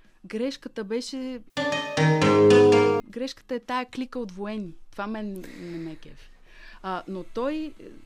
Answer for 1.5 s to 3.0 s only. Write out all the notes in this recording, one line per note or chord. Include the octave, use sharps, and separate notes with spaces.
D4
D#5
D#3
G#2
B3
A#3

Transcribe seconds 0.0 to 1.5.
грешката беше...